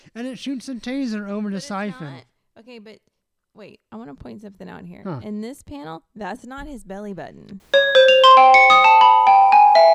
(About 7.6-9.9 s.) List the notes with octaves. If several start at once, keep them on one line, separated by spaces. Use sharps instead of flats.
C#5
C5
F7
C6
G5
C#7
D#6
A5
B5
G5
G#5
E5